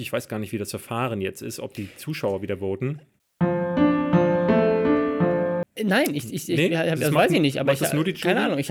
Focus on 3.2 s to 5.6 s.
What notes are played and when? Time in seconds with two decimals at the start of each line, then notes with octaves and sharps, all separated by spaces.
3.41 F3
3.77 D4
4.13 F3
4.49 A3
4.85 D4
5.20 F3